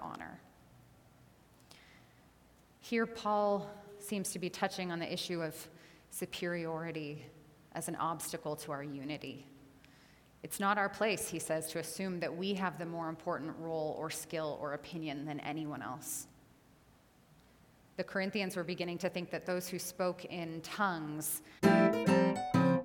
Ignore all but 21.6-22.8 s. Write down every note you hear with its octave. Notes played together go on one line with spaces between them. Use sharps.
F3 G3 A3 D4 E4 G4
A#4
F3 G3 C4 A5 A#5
F#5
C#3 F3 C4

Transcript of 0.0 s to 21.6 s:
honor. Here, Paul seems to be touching on the issue of superiority as an obstacle to our unity. It's not our place, he says, to assume that we have the more important role or skill or opinion than anyone else. The Corinthians were beginning to think that those who spoke in tongues